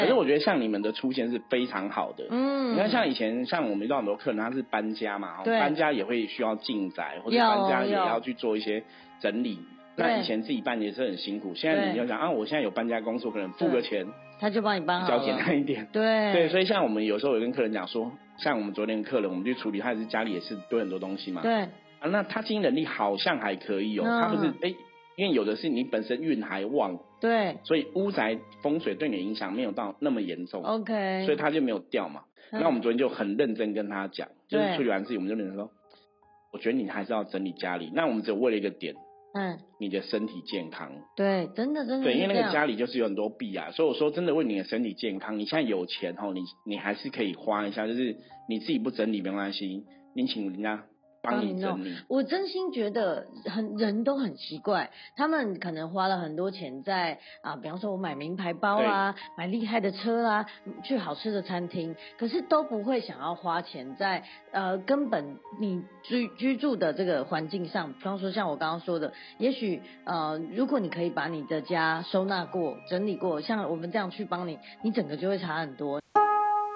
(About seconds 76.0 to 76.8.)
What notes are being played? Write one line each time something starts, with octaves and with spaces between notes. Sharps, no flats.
G#4